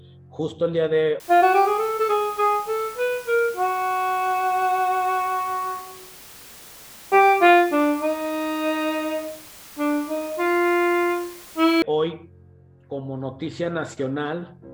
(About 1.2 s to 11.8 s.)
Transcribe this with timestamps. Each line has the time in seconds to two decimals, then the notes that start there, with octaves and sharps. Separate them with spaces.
1.30 F4
1.42 F#4
1.54 G4
1.67 G#4
1.78 A4
1.99 A4
2.09 G#4
2.38 G#4
2.68 A4
2.98 B4
3.27 A#4
3.57 F#4
7.12 G4
7.42 F4
7.72 D4
8.01 D#4
9.79 D4
10.09 D#4
10.39 F4
11.58 E4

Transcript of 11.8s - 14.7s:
hoy, como noticia nacional,